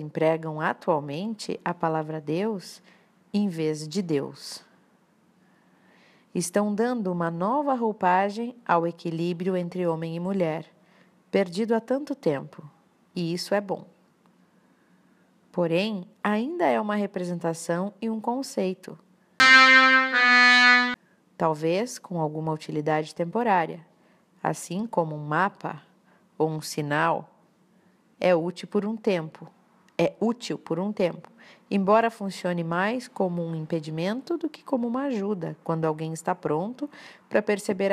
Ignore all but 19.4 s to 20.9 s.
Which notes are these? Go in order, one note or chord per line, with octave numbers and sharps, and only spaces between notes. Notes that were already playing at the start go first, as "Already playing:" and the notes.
Already playing: C4
B3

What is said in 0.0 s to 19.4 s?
empregam atualmente a palavra Deus em vez de Deus. Estão dando uma nova roupagem ao equilíbrio entre homem e mulher, perdido há tanto tempo, e isso é bom. Porém, ainda é uma representação e um conceito,